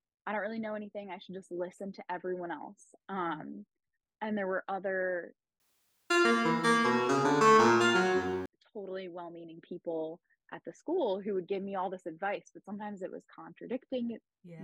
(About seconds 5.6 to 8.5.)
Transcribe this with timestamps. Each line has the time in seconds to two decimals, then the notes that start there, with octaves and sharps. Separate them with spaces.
6.10 F4
6.25 A#3
6.45 E3
6.64 A#3
6.84 B2
7.09 C#3
7.25 D3
7.41 A3
7.59 A#2
7.80 F4
7.95 F#3
8.14 F#2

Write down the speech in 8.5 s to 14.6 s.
totally well meaning people at the school who would give me all this advice, but sometimes it was contradicting. Yeah.